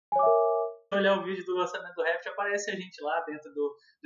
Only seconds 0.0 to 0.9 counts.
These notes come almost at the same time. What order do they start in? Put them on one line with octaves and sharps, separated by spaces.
G#5 C#5 D6 E5 A#4